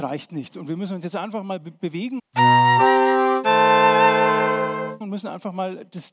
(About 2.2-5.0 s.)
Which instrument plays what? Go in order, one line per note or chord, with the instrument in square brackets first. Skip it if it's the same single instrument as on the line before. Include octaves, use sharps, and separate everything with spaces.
[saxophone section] B2 [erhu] A#5
[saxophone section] C4 G4
[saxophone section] D#3 A3 C5 [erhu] A5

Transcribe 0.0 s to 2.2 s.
reicht nicht. Und wir müssen uns jetzt einfach mal be bewegen